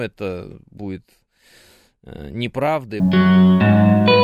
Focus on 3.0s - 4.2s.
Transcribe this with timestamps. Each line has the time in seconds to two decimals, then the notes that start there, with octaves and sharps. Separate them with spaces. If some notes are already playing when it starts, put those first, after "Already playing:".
Already playing: F#2
3.13 F#3
3.61 G#2
4.08 B4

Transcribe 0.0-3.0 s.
это будет неправдой,